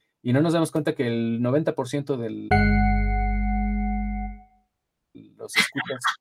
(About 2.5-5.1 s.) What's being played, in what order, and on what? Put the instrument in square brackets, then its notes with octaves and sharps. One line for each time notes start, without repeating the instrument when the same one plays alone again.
[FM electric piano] G1 G#3 F#5 C7 C#7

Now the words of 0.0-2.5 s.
y no nos damos cuenta que el 90% de